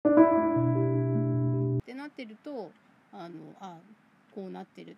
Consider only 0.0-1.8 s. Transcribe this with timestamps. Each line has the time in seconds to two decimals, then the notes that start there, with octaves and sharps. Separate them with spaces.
0.05 D4
0.17 D4 E4
0.37 A3
0.56 B2
0.75 G4
0.95 D4
1.15 A3
1.34 B2
1.54 G4